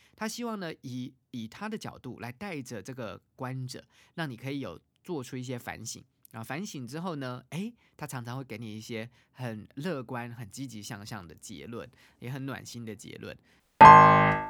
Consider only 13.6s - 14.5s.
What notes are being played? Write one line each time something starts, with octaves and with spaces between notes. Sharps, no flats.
G#1 A5 C6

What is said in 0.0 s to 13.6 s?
他希望呢，以以他的角度来带着这个观者，让你可以有。做出一些反省啊，反省之后呢，诶，他常常会给你一些很乐观、很积极向上的结论，也很暖心的结论。